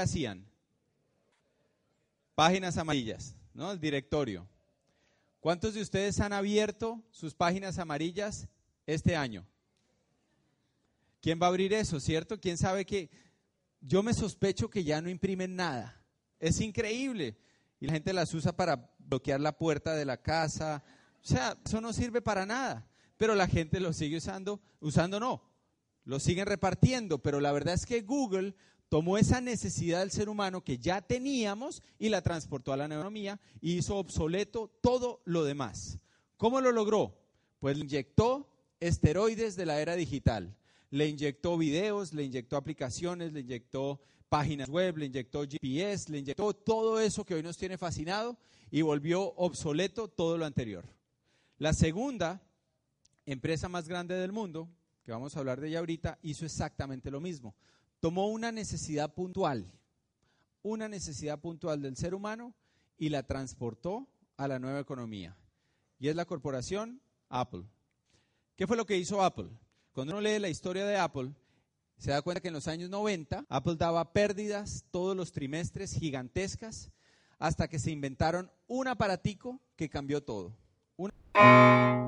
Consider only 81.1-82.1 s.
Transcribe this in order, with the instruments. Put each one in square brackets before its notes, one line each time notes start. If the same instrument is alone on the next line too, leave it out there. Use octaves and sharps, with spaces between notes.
[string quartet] B2 G#3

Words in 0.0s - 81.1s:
hacían? Páginas amarillas, ¿no? El directorio. ¿Cuántos de ustedes han abierto sus páginas amarillas este año? ¿Quién va a abrir eso, cierto? ¿Quién sabe que yo me sospecho que ya no imprimen nada? Es increíble. Y la gente las usa para bloquear la puerta de la casa. O sea, eso no sirve para nada. Pero la gente lo sigue usando, usando no, lo siguen repartiendo. Pero la verdad es que Google tomó esa necesidad del ser humano que ya teníamos y la transportó a la neuronomía y hizo obsoleto todo lo demás. ¿Cómo lo logró? Pues le inyectó esteroides de la era digital. Le inyectó videos, le inyectó aplicaciones, le inyectó páginas web, le inyectó GPS, le inyectó todo eso que hoy nos tiene fascinado y volvió obsoleto todo lo anterior. La segunda empresa más grande del mundo, que vamos a hablar de ella ahorita, hizo exactamente lo mismo tomó una necesidad puntual, una necesidad puntual del ser humano y la transportó a la nueva economía. Y es la corporación Apple. ¿Qué fue lo que hizo Apple? Cuando uno lee la historia de Apple, se da cuenta que en los años 90 Apple daba pérdidas todos los trimestres gigantescas hasta que se inventaron un aparatico que cambió todo. Un